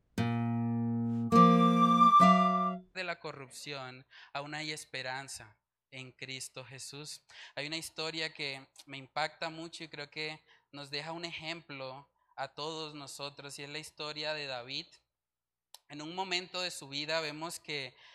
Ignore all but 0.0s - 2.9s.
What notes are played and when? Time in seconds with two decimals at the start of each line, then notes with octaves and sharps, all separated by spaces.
0.18 A#2
1.32 F3 A#3 D6
2.20 F#3 E5 F5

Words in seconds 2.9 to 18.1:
de la corrupción, aún hay esperanza en Cristo Jesús. Hay una historia que me impacta mucho y creo que nos deja un ejemplo a todos nosotros y es la historia de David. En un momento de su vida vemos que